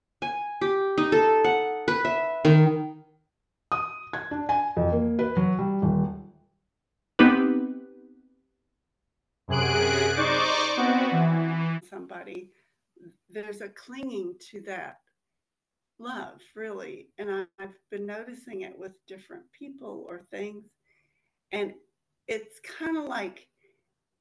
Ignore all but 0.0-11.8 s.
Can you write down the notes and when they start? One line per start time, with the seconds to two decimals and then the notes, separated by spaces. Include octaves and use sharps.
0.22 G#5
0.61 G4
0.98 D#4
1.12 A4
1.44 F#5
1.88 B4
2.05 E5
2.45 D#3
3.72 D#6
4.13 G#6
4.31 D4
4.49 G#5
4.77 F2
4.92 A#3
5.19 B4
5.37 F#3
5.59 G3
5.82 D#1
7.19 B3 C4 D#4 G4 B4
9.48 F#2 C3 G#4 F#6 D7
10.16 D#4 C5 D5 C#6 D6
10.77 B3 C4 F#4
11.12 E3